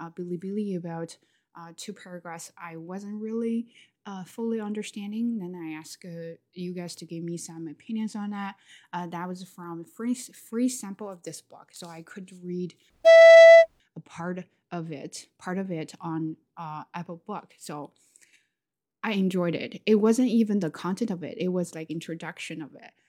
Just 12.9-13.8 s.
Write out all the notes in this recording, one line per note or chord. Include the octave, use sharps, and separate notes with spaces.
E5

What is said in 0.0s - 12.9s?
uh, Bilibili about uh, two paragraphs I wasn't really uh, fully understanding. Then I asked uh, you guys to give me some opinions on that. Uh, that was from free free sample of this book, so I could read